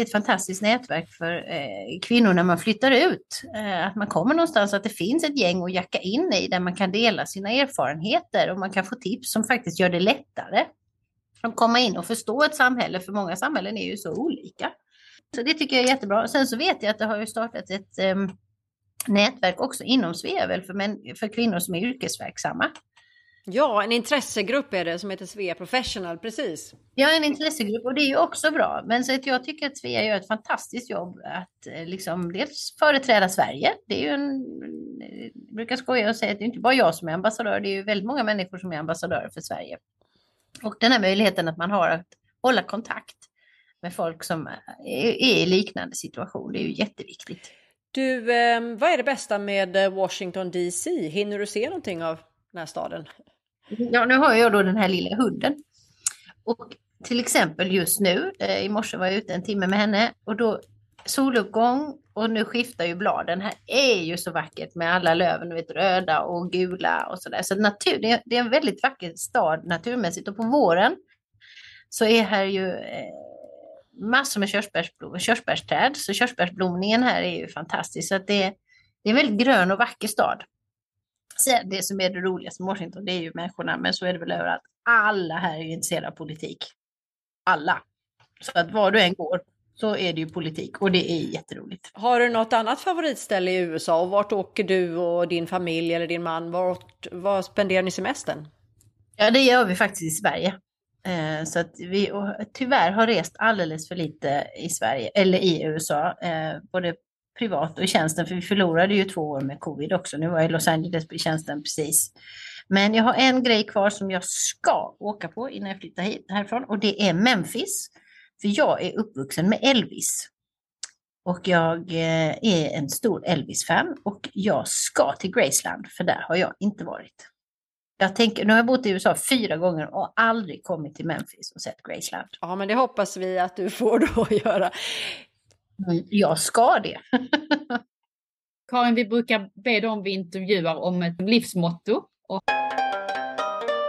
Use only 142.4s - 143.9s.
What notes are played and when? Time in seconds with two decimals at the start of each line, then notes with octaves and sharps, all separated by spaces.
142.48 C3 G#5
142.71 C3
142.78 G5
142.92 G3
143.09 G5
143.15 C3
143.38 G3 D#5
143.61 A#3
143.68 D5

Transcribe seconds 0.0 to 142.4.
ett fantastiskt nätverk för eh, kvinnor när man flyttar ut. Eh, att man kommer någonstans, att det finns ett gäng att jacka in i där man kan dela sina erfarenheter och man kan få tips som faktiskt gör det lättare att komma in och förstå ett samhälle, för många samhällen är ju så olika. Så det tycker jag är jättebra. Sen så vet jag att det har ju startat ett eh, nätverk också inom Svevel för, män, för kvinnor som är yrkesverksamma. Ja, en intressegrupp är det som heter Svea Professional, precis. Ja, en intressegrupp och det är ju också bra. Men så att jag tycker att Svea gör ett fantastiskt jobb att eh, liksom dels företräda Sverige. Det är ju en, jag brukar skoja och säga att det är inte bara jag som är ambassadör, det är ju väldigt många människor som är ambassadörer för Sverige. Och den här möjligheten att man har att hålla kontakt med folk som är i liknande situation, det är ju jätteviktigt. Du, eh, vad är det bästa med eh, Washington DC? Hinner du se någonting av den här staden? Ja, nu har jag då den här lilla hunden. Och till exempel just nu, eh, i morse var jag ute en timme med henne och då soluppgång och nu skiftar ju bladen. Här är ju så vackert med alla löven, vet, röda och gula och sådär. Så natur, det, är, det är en väldigt vacker stad naturmässigt och på våren så är här ju eh, massor med körsbärsblom, körsbärsträd. Så körsbärsblomningen här är ju fantastisk. Så det, det är en väldigt grön och vacker stad det som är det roligaste med Washington, det är ju människorna, men så är det väl överallt. Alla här är ju intresserade av politik. Alla. Så att var du än går så är det ju politik och det är jätteroligt. Har du något annat favoritställe i USA och vart åker du och din familj eller din man? Vart, var spenderar ni semestern? Ja, det gör vi faktiskt i Sverige. Eh, så att vi tyvärr har rest alldeles för lite i Sverige, eller i USA, eh, både privat och i tjänsten, för vi förlorade ju två år med covid också. Nu var jag i Los Angeles i tjänsten precis. Men jag har en grej kvar som jag ska åka på innan jag flyttar hit, härifrån och det är Memphis. För jag är uppvuxen med Elvis. Och jag eh, är en stor Elvis-fan och jag ska till Graceland, för där har jag inte varit. Jag tänker, nu har jag bott i USA fyra gånger och aldrig kommit till Memphis och sett Graceland. Ja, men det hoppas vi att du får då göra. Mm, jag ska det. Karin, vi brukar be dem vi intervjuar om ett livsmotto. Och